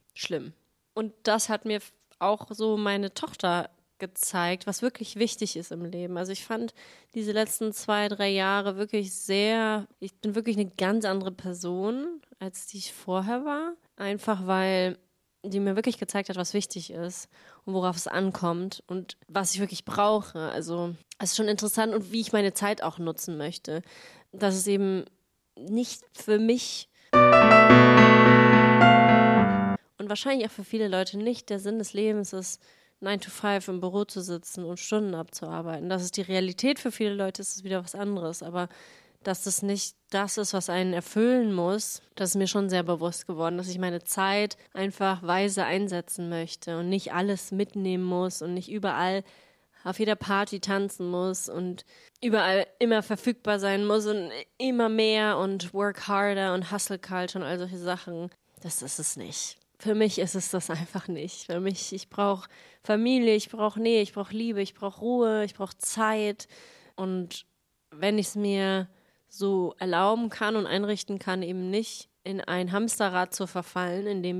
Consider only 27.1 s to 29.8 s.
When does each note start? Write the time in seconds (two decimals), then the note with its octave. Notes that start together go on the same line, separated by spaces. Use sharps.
27.13 B2 D5 D6
27.32 E5 E6
27.42 A3
27.51 E5 E6
27.70 B2
27.97 A3
28.26 B2
28.53 A3
28.81 B2 F5 F6
29.09 A3
29.37 G2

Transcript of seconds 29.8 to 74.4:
und wahrscheinlich auch für viele Leute nicht der Sinn des Lebens ist, 9 to 5 im Büro zu sitzen und Stunden abzuarbeiten. Das ist die Realität für viele Leute, ist es wieder was anderes. Aber dass das nicht das ist, was einen erfüllen muss, das ist mir schon sehr bewusst geworden, dass ich meine Zeit einfach weise einsetzen möchte und nicht alles mitnehmen muss und nicht überall auf jeder Party tanzen muss und überall immer verfügbar sein muss und immer mehr und work harder und hustle culture und all solche Sachen. Das ist es nicht. Für mich ist es das einfach nicht. Für mich, ich brauche Familie, ich brauche Nähe, ich brauche Liebe, ich brauche Ruhe, ich brauche Zeit. Und wenn ich es mir so erlauben kann und einrichten kann, eben nicht in ein Hamsterrad zu verfallen, in dem